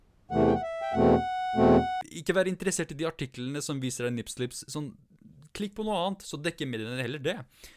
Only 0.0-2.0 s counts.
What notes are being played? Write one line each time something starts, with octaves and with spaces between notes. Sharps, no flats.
E2 C3 E3 A3 F#5
G5
F#5
E5
G5
E2 B2 A3 C4 F#5
E2 B2 A3 C4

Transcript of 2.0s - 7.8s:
ikke vær interessert i de artiklene som viser deg nipslips. Sånn, klikk på noe annet, så dekker mediene heller det.